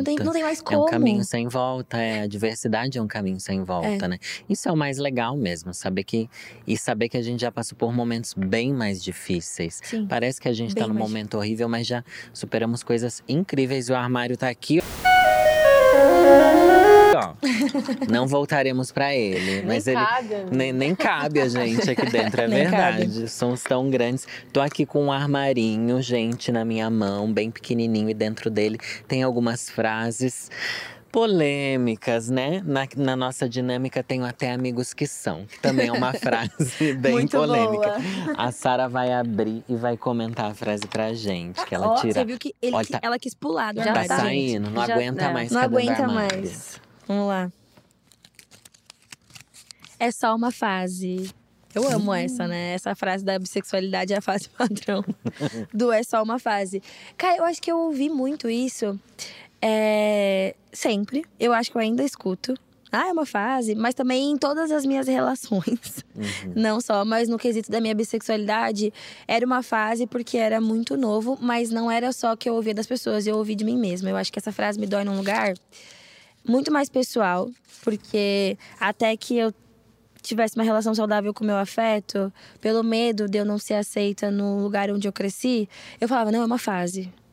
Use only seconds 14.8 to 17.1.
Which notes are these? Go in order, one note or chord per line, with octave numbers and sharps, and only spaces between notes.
F#5
D#5
D#5
C#5
C5
C#4
F4
C#4
D#4
F4
F#4
G#4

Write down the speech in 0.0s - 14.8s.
não tem, não tem mais É como. um caminho sem volta, é, a diversidade é um caminho sem volta, É. né? Isso é o mais legal mesmo, saber que e saber que a gente já passou por momentos bem mais difíceis. Sim. Parece que a gente tá num momento horrível, mas já superamos coisas incríveis. O armário tá aqui,